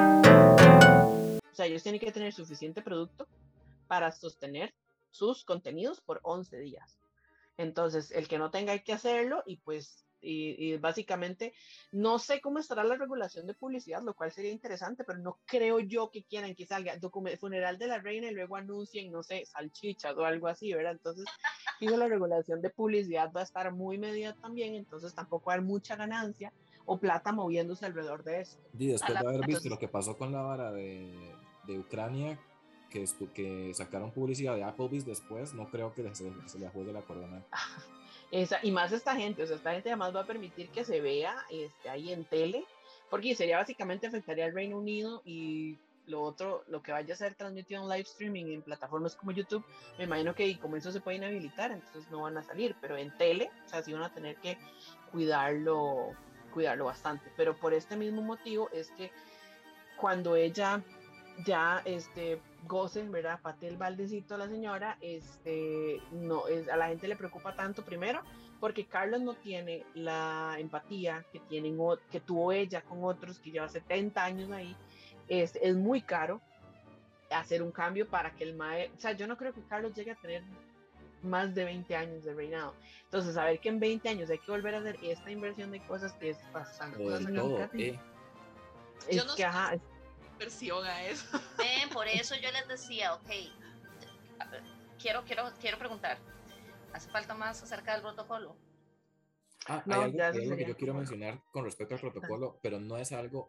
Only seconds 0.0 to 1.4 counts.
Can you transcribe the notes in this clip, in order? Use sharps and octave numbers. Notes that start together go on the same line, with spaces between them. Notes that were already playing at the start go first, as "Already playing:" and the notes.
Already playing: G3 D#4
E2 B2 F#3 A3 C4 E5
E2 B2 F#3 A3 C4
F#5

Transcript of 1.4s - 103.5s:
O sea, ellos tienen que tener suficiente producto para sostener sus contenidos por 11 días. Entonces, el que no tenga hay que hacerlo y pues y, básicamente no sé cómo estará la regulación de publicidad, lo cual sería interesante, pero no creo yo que quieran que salga funeral de la reina y luego anuncien, no sé, salchichas o algo así, ¿verdad? Entonces, digo, la regulación de publicidad va a estar muy medida también, entonces tampoco va a haber mucha ganancia o plata moviéndose alrededor de eso. Y después de haber visto lo que pasó con la vara de, de Ucrania, que, que sacaron publicidad de Applebee's después, no creo que se, se le juegue la corona. Esa, y más esta gente, o sea, esta gente además va a permitir que se vea este, ahí en tele, porque sería básicamente afectaría al Reino Unido y lo otro, lo que vaya a ser transmitido en live streaming en plataformas como YouTube, me imagino que como eso se puede inhabilitar, entonces no van a salir, pero en tele, o sea, sí van a tener que cuidarlo, cuidarlo bastante. Pero por este mismo motivo es que cuando ella ya este goce, ¿verdad? Pate el baldecito a la señora, este, no, es, a la gente le preocupa tanto primero porque Carlos no tiene la empatía que, tienen, que tuvo ella con otros que lleva 70 años ahí, es, es muy caro hacer un cambio para que el MAE, o sea, yo no creo que Carlos llegue a tener más de 20 años de reinado. Entonces, saber que en 20 años hay que volver a hacer esta inversión de cosas que es bastante... Eh. Es que, ajá, versión a eso. por eso yo les decía, ok, quiero, quiero, quiero preguntar, ¿hace falta más acerca del protocolo? Ah, hay algo, que yo quiero mencionar con respecto al protocolo, pero no es algo